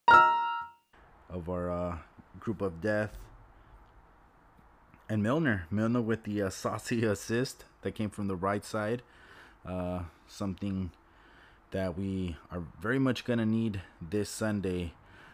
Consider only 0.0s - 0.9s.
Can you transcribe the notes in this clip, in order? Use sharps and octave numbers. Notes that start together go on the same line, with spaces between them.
A#5 E6 F6